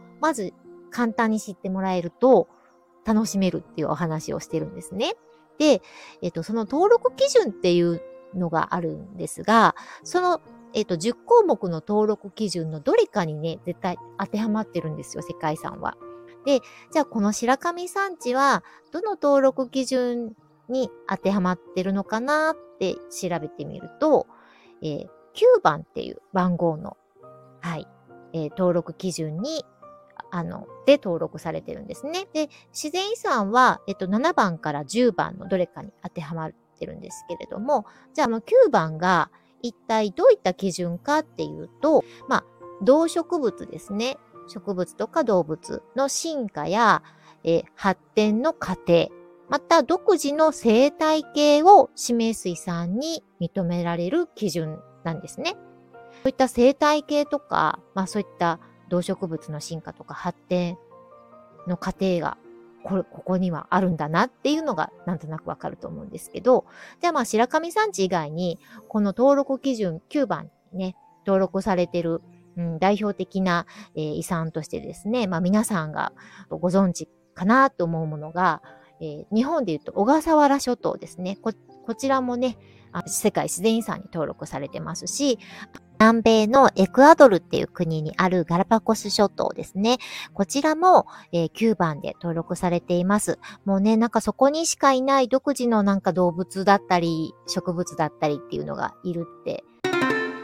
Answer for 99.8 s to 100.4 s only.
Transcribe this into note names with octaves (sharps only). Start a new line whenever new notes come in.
F#4
F4
C4
A4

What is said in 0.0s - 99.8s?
まず簡単に知ってもらえると、楽しめるっていうお話をしてるんですね。で、えっと、その登録基準っていうのがあるんですが、その、えっと、10項目の登録基準のどれかにね、絶対当てはまってるんですよ、世界遺産は。で、じゃあこの白神山地は、どの登録基準に当てはまってるのかなって調べてみると、えー、9番っていう番号の、はい、えー、登録基準にあの、で登録されてるんですね。で、自然遺産は、えっと、7番から10番のどれかに当てはまってるんですけれども、じゃあ、あの、9番が 一体どういった基準かっていうと、まあ、動植物ですね。植物とか動物の進化や、え発展の過程、また独自の生態系を示す遺産に認められる基準なんですね。そういった生態系とか、まあそういった動植物の進化とか発展の過程がこれ、ここにはあるんだなっていうのがなんとなくわかると思うんですけど、じゃあまあ白神山地以外に、この登録基準9番にね、登録されてる、うん、代表的な、えー、遺産としてですね、まあ皆さんがご存知かなと思うものが、えー、日本で言うと小笠原諸島ですね。こちらもね、世界自然遺産に登録されてますし、南米のエクアドルっていう国にあるガラパコス諸島ですね。こちらも、えー、9番で登録されています。もうね、なんかそこにしかいない独自のなんか動物だったり、植物だったりっていうのがいるって、